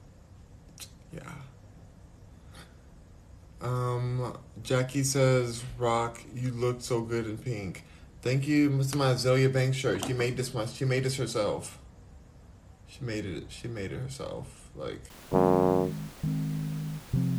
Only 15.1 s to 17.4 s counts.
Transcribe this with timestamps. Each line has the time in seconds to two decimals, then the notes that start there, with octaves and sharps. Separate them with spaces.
15.33 F#2 D#3 G#3 C4
16.23 D#3 G#3 C4
17.13 C3 F3 C4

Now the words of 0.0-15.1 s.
Yeah. Um, Jackie says, "Rock, you look so good in pink." Thank you, Mr. My Azealia Banks shirt. She made this one. She made this herself. She made it. She made it herself, like